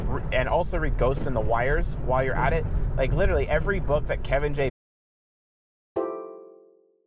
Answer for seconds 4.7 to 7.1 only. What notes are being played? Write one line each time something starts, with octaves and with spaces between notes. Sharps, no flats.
E4 F4 G4 A4 C5 E5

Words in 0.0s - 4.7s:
And also read Ghost in the Wires while you're at it. Like literally every book that Kevin J.